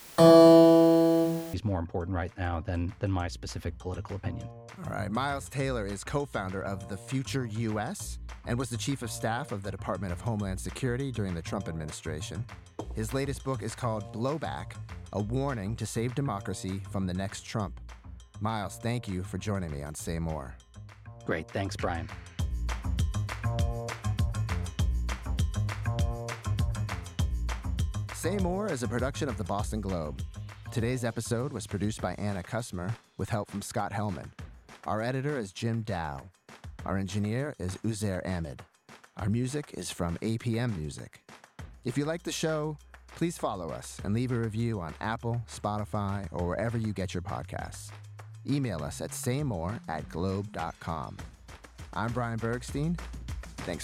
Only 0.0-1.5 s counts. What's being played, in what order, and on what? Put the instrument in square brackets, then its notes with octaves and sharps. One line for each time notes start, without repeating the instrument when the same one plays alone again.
[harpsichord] E3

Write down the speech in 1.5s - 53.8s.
is more important right now than than my specific political opinion. All right, Miles Taylor is co-founder of the Future U.S. and was the chief of staff of the Department of Homeland Security during the Trump administration. His latest book is called Blowback: A Warning to Save Democracy from the Next Trump. Miles, thank you for joining me on Say More. Great, thanks, Brian. Say More is a production of the Boston Globe. Today's episode was produced by Anna Kusmer with help from Scott Helman. Our editor is Jim Dao. Our engineer is Uzair Ahmed. Our music is from APM Music. If you like the show, please follow us and leave a review on Apple, Spotify, or wherever you get your podcasts. Email us at saymore at globe.com. I'm Brian Bergstein. Thanks